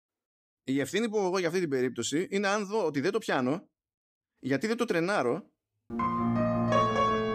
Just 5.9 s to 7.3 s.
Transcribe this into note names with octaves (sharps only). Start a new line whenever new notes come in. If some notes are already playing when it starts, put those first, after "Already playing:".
Already playing: A#2
F3 C6
A#1
F3 D#5
A#1
D#5
A3 C#5
A3
C#5
A3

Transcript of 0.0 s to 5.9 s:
Η ευθύνη που έχω εγώ για αυτή την περίπτωση είναι αν δω ότι δεν το πιάνω, γιατί δεν το τρενάρω,